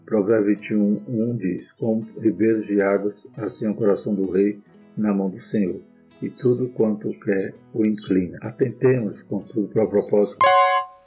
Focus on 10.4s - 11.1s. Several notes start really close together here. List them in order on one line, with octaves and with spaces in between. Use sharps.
C6 C#5 F#5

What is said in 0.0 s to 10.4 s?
Provérbio 21, 1 diz: Como ribeiros de águas, assim é o coração do rei na mão do Senhor, e tudo quanto quer o inclina. Atentemos, contudo, para o propósito